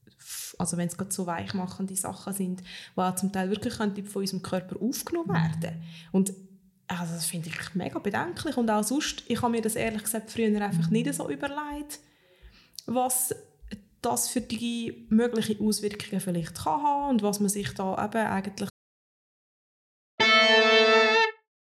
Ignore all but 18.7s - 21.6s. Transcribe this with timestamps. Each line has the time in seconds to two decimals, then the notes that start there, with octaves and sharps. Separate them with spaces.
20.20 A3 A#3 A4 E5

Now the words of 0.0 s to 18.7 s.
also wenn es gerade so weichmachende Sachen sind, wo auch zum Teil wirklich könnte von unserem Körper aufgenommen werden. Und also das finde ich mega bedenklich und auch sonst, ich habe mir das ehrlich gesagt früher einfach nicht so überlegt, was das für die möglichen Auswirkungen vielleicht kann haben und was man sich da eben eigentlich